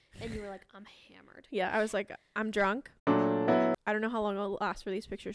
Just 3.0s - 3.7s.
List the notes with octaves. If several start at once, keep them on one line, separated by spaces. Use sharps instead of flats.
A#2 F#3 A3 D4
F#3 B3 E4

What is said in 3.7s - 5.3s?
I don't know how long it'll last for these pictures.